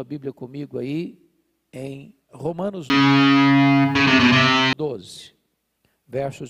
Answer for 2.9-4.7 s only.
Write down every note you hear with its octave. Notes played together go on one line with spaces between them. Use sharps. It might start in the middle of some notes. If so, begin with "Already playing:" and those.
Already playing: C#3
C#3
C3
B2
C3